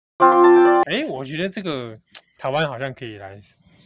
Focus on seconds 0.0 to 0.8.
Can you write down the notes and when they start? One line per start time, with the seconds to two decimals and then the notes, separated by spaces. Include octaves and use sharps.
0.20 F3 C4 F4 D6
0.32 C6
0.44 A5
0.56 G5
0.65 D5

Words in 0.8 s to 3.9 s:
哎、欸，我觉得这个台湾好像可以来